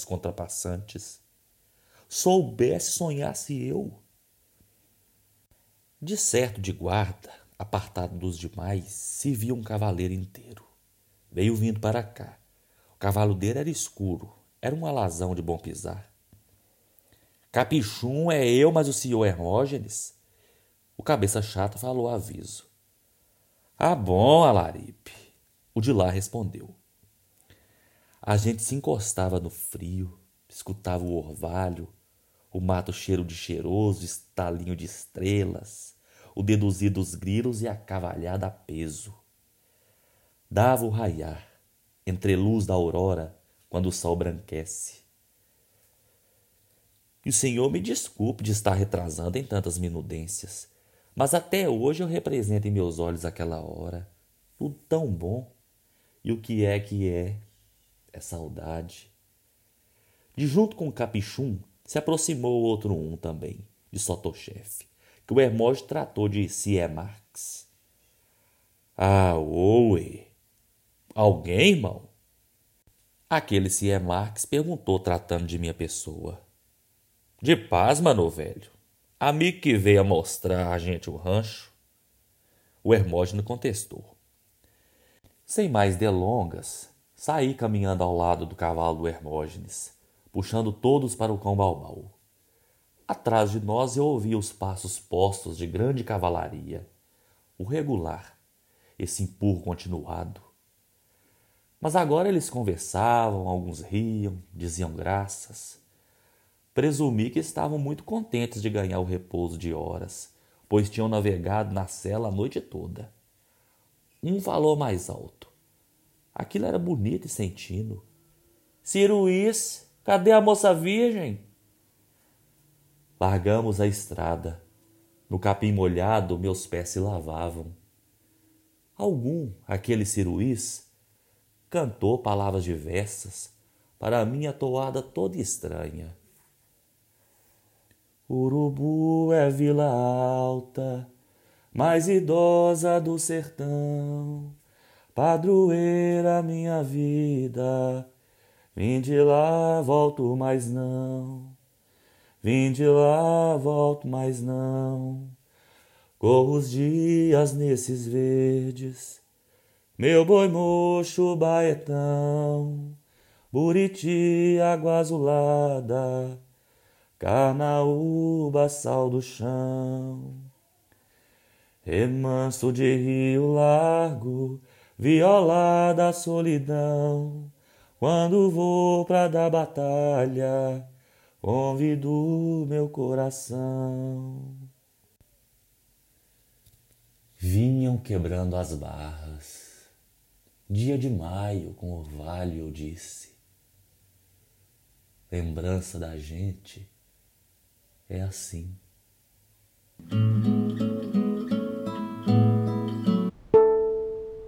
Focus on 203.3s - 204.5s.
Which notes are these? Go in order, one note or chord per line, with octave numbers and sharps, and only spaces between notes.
A4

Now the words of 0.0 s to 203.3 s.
contra passantes. Soubesse, sonhasse eu. De certo, de guarda, apartado dos demais, se via um cavaleiro inteiro. Veio vindo para cá. Cavalo dele era escuro, era um alazão de bom pisar. Capichum é eu, mas o senhor Hermógenes? O cabeça chata falou aviso. Ah, bom, Alaripe. O de lá respondeu. A gente se encostava no frio, escutava o orvalho, o mato cheiro de cheiroso, estalinho de estrelas, o deduzir dos grilos e a cavalhada a peso. Dava o raiar, entre luz da aurora, quando o sol branquece. E o senhor me desculpe de estar retrasando em tantas minudências, mas até hoje eu represento em meus olhos aquela hora, tudo tão bom. E o que é que é? É saudade. De junto com o Capichum se aproximou outro um também, de Sotochefe, que o Hermógenes tratou de Cie Marx. Ah, oi! Alguém, irmão? Aquele Cie Marx perguntou tratando de minha pessoa. De paz, mano velho. Amigo que veio a mostrar a gente o rancho. O Hermógenes contestou. Sem mais delongas, saí caminhando ao lado do cavalo do Hermógenes, puxando todos para o cão balbal. Atrás de nós eu ouvia os passos postos de grande cavalaria, o regular, esse empurro continuado. Mas agora eles conversavam, alguns riam, diziam graças. Presumi que estavam muito contentes de ganhar o repouso de horas, pois tinham navegado na cela a noite toda. Um falou mais alto. Aquilo era bonito e sentindo. Ciruís, cadê a moça virgem? Largamos a estrada. No capim molhado, meus pés se lavavam. Algum, aquele ciruís, cantou palavras diversas para a minha toada toda estranha. Urubu é vila alta, mais idosa do sertão, padroeira minha vida, vim de lá, volto mais não, vim de lá, volto mais não, corro os dias nesses verdes, meu boi mocho baetão, Buriti, água azulada, Carnaúba, sal do chão. Remanso de rio largo, viola da solidão. Quando vou pra dar batalha, convido meu coração. Vinham quebrando as barras. Dia de maio, com orvalho, eu disse. Lembrança da gente é assim.